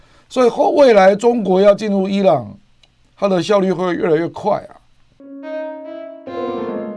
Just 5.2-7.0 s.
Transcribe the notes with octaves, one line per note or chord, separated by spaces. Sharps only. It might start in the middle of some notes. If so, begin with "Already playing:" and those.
Already playing: C#4
D#4
E4
C4 F4
B3
A#3
A3
G#3